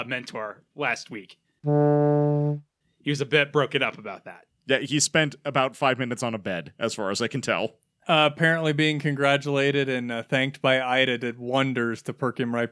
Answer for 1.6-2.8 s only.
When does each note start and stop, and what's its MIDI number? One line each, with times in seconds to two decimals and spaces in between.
1.66 2.53 50